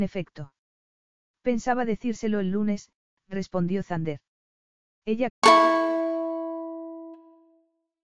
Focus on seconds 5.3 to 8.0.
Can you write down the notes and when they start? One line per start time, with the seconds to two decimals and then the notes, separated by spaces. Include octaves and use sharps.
5.43 E4 A4 C#6